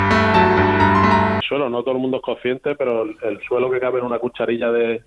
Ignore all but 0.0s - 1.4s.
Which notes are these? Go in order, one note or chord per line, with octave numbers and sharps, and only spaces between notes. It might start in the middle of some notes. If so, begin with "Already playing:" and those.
Already playing: G1 G2
A3
F#3 A5
G1
G2 A#5
C6
A3
A#5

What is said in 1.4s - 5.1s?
suelo. No todo el mundo es consciente, pero el, suelo que cabe en una cucharilla de,